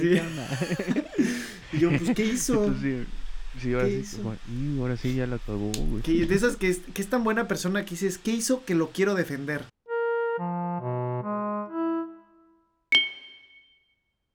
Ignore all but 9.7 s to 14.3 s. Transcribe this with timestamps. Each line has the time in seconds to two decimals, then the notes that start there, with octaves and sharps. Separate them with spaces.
9.89 A#4
10.39 F3
10.80 B2
11.22 G#3
11.69 E4
12.92 C#7 G7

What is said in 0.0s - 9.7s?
sí, y yo, pues, ¿qué hizo? Sí, ahora sí, y ahora sí ya la cagó, güey. Que, de esas que es, que es tan buena persona que dices, ¿qué hizo que lo quiero defender?